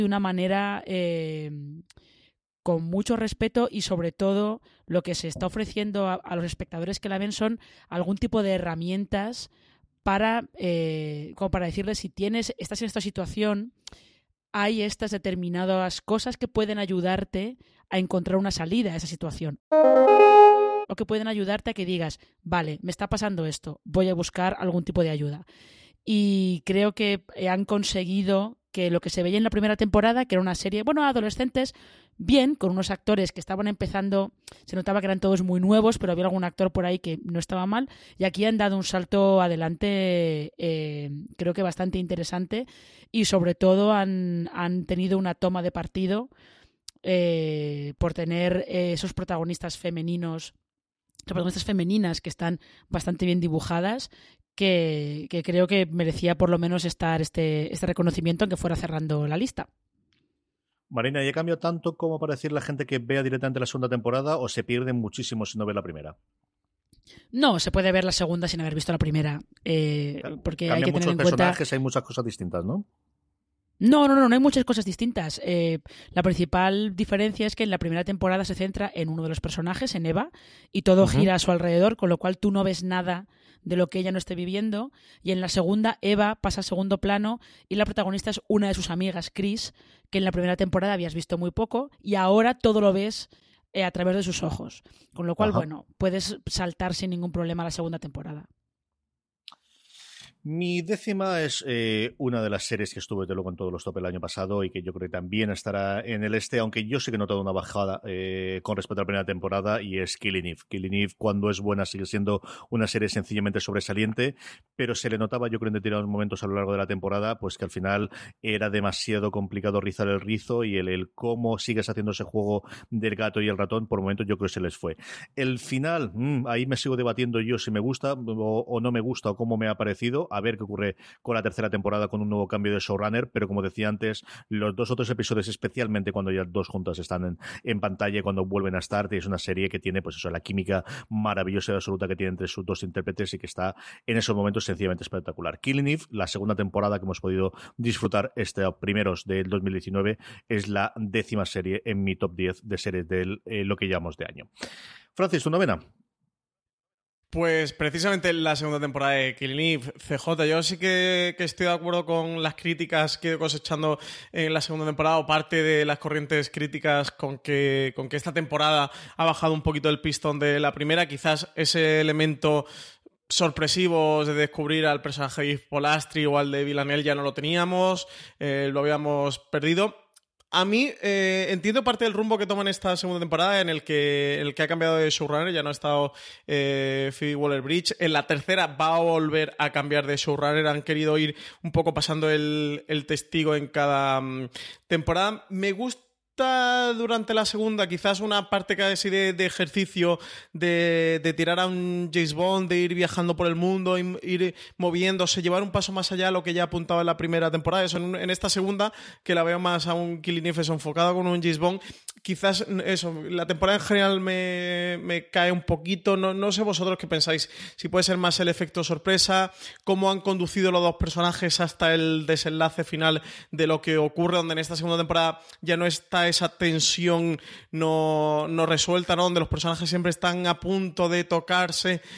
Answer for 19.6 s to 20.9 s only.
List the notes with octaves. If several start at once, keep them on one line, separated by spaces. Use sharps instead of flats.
D#4
C4
C4
G#4
G#4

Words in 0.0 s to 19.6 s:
de una manera... Eh, con mucho respeto y sobre todo lo que se está ofreciendo a, los espectadores que la ven son algún tipo de herramientas para, eh, como para decirle si tienes, estás en esta situación, hay estas determinadas cosas que pueden ayudarte a encontrar una salida a esa situación